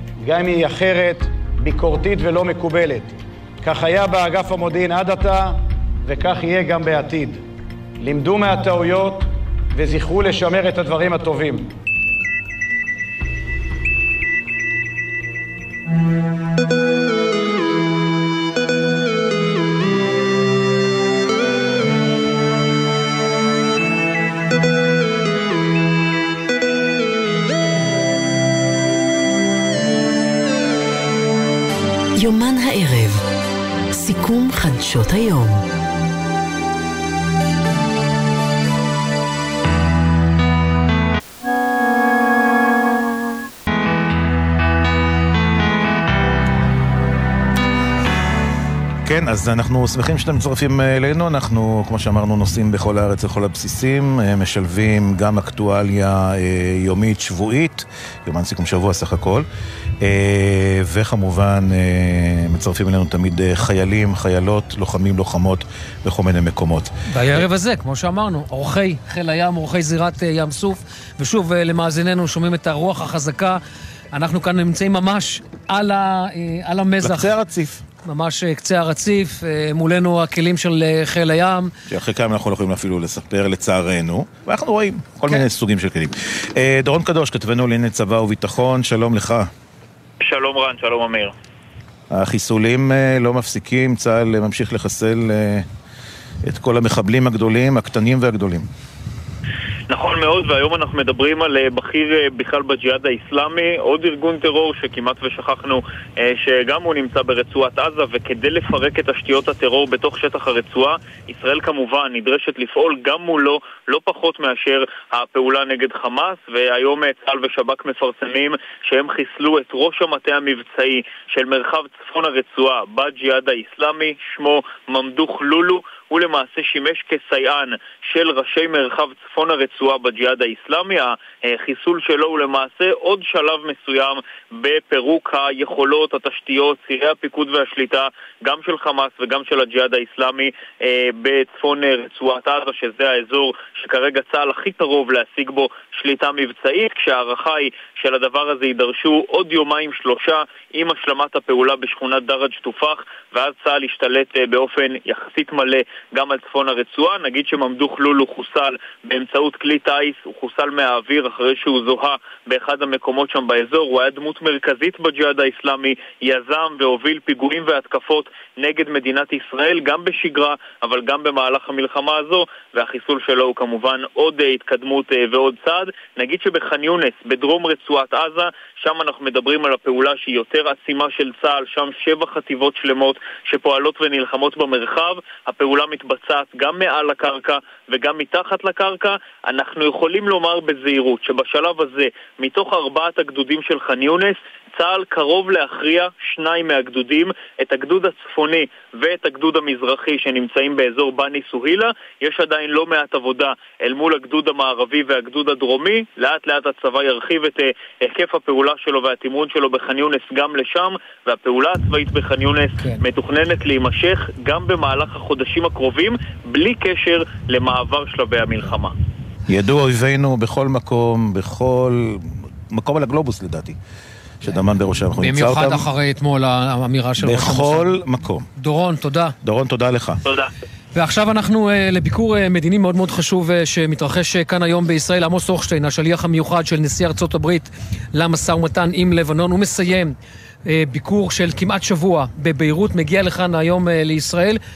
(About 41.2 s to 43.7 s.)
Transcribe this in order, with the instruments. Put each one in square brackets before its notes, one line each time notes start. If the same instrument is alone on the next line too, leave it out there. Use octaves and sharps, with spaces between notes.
[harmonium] B3 [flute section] C#4 C#6 G#6
[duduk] A#3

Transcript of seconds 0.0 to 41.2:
גם אם היא אחרת, ביקורתית ולא מקובלת. כך היה באגף המודיעין עד עתה, וכך יהיה גם בעתיד. לימדו מהטעויות וזכרו לשמר את הדברים הטובים. יומן הערב, סיכום חדשות היום.